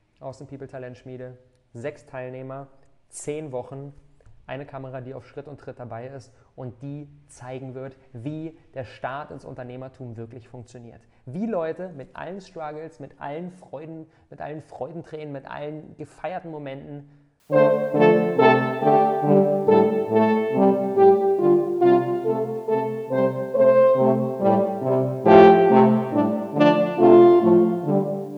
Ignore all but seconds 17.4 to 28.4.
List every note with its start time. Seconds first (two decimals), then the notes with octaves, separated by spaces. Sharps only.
17.51 D3 A3 C5
17.94 D3 F3 A3 A4
18.37 C3 A3 A4
18.80 D3 A3 G4
19.23 D3 G3
19.66 A2 G3 A4
20.09 A2 A3 A4
20.52 C3 G3
20.95 A2 G3 G4
21.38 D3 G3 F4
21.81 C3 G3 F4
22.24 C3 A3 A4
22.67 C3 A3 A4
23.10 C3 G3 C5
23.53 C3 A3 C5
23.96 C3 A3
24.39 A2 G3
24.82 C3 G3
25.25 A2 F3 A3 G4
25.69 C3 A3
26.11 A2 G3 D4
26.54 D3 F3 A3 D4
26.97 C3 A3 F4
27.40 A2 F3 A3
27.83 D3 G3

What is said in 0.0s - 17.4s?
Aus dem People Talent Schmiede. Sechs Teilnehmer, zehn Wochen, eine Kamera, die auf Schritt und Tritt dabei ist und die zeigen wird, wie der Start ins Unternehmertum wirklich funktioniert. Wie Leute mit allen Struggles, mit allen Freuden, mit allen Freudentränen, mit allen gefeierten Momenten,